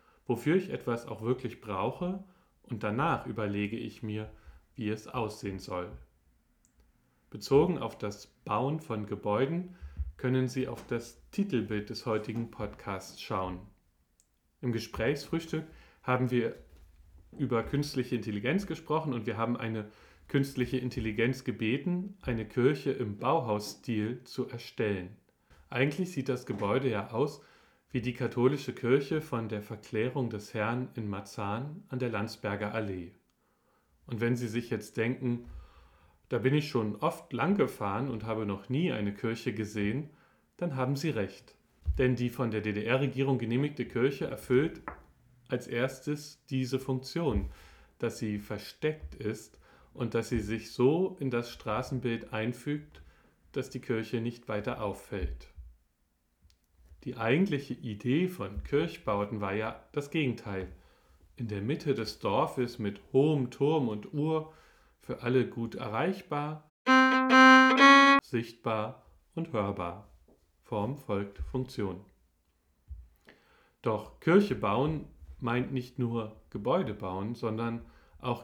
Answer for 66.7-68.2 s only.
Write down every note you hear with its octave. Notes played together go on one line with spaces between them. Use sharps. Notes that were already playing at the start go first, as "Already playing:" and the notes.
C4
C4
C#4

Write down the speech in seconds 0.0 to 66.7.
wofür ich etwas auch wirklich brauche, und danach überlege ich mir, wie es aussehen soll. Bezogen auf das Bauen von Gebäuden können Sie auf das Titelbild des heutigen Podcasts schauen. Im Gesprächsfrühstück haben wir über künstliche Intelligenz gesprochen und wir haben eine künstliche Intelligenz gebeten, eine Kirche im Bauhausstil zu erstellen. Eigentlich sieht das Gebäude ja aus wie die katholische Kirche von der Verklärung des Herrn in Marzahn an der Landsberger Allee. Und wenn Sie sich jetzt denken, da bin ich schon oft lang gefahren und habe noch nie eine Kirche gesehen, dann haben Sie recht. Denn die von der DDR-Regierung genehmigte Kirche erfüllt als erstes diese Funktion, dass sie versteckt ist und dass sie sich so in das Straßenbild einfügt, dass die Kirche nicht weiter auffällt. Die eigentliche Idee von Kirchbauten war ja das Gegenteil. In der Mitte des Dorfes mit hohem Turm und Uhr, für alle gut erreichbar,